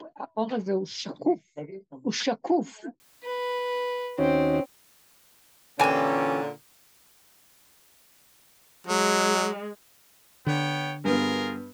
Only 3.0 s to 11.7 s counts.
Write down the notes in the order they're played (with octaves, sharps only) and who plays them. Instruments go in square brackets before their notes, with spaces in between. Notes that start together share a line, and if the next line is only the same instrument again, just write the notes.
[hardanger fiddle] B4
[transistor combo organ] D#2 D#4 F#4 [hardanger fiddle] C4 [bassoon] C#4
[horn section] A#2 D3 [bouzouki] E3 F4 G4 [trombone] C#4 [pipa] G5 G#5
[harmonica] F#3 [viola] G#3
[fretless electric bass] D3 [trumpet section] B3 C#5 G5
[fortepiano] G2 B3 [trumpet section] F4 G#4 A#4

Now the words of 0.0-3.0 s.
האור הזה הוא שקוף, הוא שקוף,